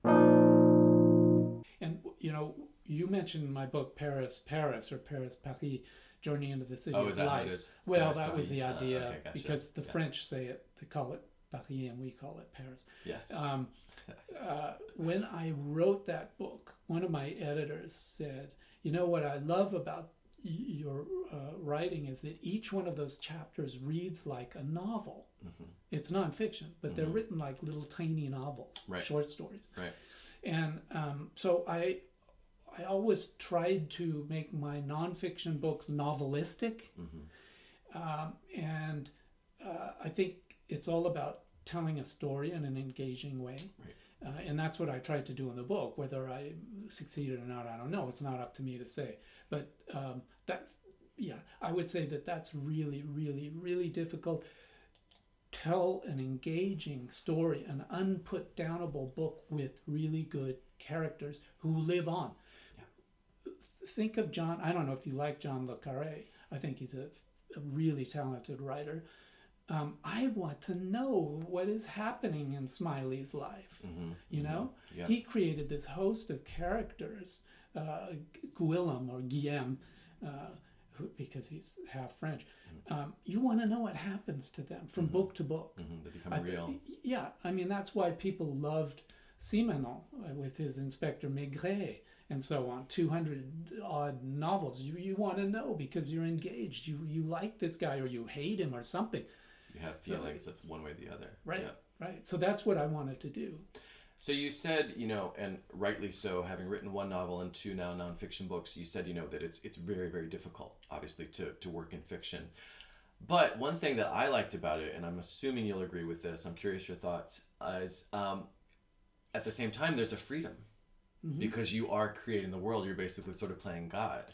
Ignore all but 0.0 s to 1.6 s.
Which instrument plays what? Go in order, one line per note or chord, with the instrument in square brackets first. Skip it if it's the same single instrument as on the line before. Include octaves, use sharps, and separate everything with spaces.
[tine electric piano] A#2 F3 D#4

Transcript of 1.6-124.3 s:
And you know, you mentioned my book Paris, Paris, or Paris, Paris, Journey into the City Oh, of is that how Light. Well, Paris, that was Paris. the Ah, idea okay, gotcha. because the Yeah. French say it, they call it Paris, and we call it Paris. yes. Um, uh, when I wrote that book, one of my editors said, "You know what I love about y- your uh, writing is that each one of those chapters reads like a novel. Mm-hmm. It's nonfiction, but they're written like little tiny novels, Right. short stories. right. And um, so I, I always tried to make my nonfiction books novelistic, um, and uh, I think it's all about telling a story in an engaging way. Right. Uh, and that's what I tried to do in the book. Whether I succeeded or not, I don't know. It's not up to me to say. But um, that, yeah, I would say that that's really, really, really difficult. Tell an engaging story, an unput downable book with really good characters who live on. Think of John. I don't know if you like John Le Carre. I think he's a, a really talented writer. Um, I want to know what is happening in Smiley's life. You know, Yeah. he created this host of characters, uh, Guillaume or Guillaume, uh, who, because he's half French. Um, you want to know what happens to them from book to book. Mhm, They become I real. yeah, I mean that's why people loved Simenon uh, with his Inspector Maigret and so on. Two hundred odd novels. You you want to know because you're engaged. You you like this guy or you hate him or something. You have feelings of one way or the other. Right. Yeah. Right. So that's what I wanted to do. So you said, you know, and rightly so, having written one novel and two now nonfiction books, you said, you know, that it's it's very very difficult, obviously, to to work in fiction. But one thing that I liked about it, and I'm assuming you'll agree with this, I'm curious your thoughts, is um, at the same time there's a freedom Mm-hmm. because you are creating the world. You're basically sort of playing God.